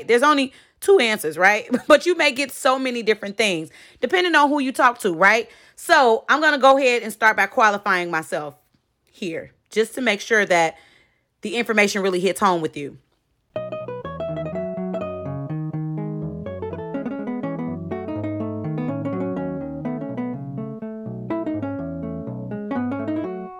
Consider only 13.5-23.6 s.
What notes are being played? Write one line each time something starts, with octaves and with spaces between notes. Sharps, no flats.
B1 D#5
D#5
B1
B4
E2 C#5
E5
D#3
E5
D#5
F#3 E5
F#3
E5
F#2 D#5
C#3
D#3
D#3
G#3
E2
F#2 C#5
A4
E3 B4
A4
G#3 C#4
B3
C#4
G#3
B3
E3 C#4
B3
F#2
A3 F#4
D#4
G#2
D#4
A3
D#3
B3
A2 C#4
C#4
F#3
C#4
D#2 C#4
D#3
A3 B3
C#4
B1
B3
C#3
A3
A3
B1
A3 E4
D#4
G#2
C#4
E2
A3
B1
G#3
C#4
G#2 B3
C#4
A3
D#4
E4
F#3 F#4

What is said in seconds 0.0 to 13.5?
There's only two answers, right? But you may get so many different things depending on who you talk to, right? So I'm going to go ahead and start by qualifying myself here just to make sure that the information really hits home with you.